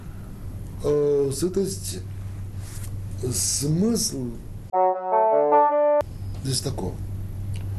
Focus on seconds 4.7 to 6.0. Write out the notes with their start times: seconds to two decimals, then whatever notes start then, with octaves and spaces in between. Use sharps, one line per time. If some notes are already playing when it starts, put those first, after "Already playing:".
4.74 F#3
4.93 F#3
5.12 A3
5.31 D3
5.51 D4
5.71 D4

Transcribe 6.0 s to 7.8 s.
здесь такой.